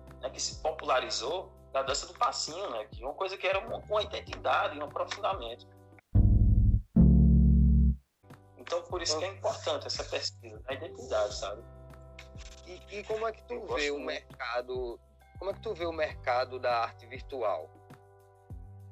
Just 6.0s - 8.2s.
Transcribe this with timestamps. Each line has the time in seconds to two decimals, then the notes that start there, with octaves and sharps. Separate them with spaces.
6.15 D1 A1 G2
6.96 C2 C#3 F3 A3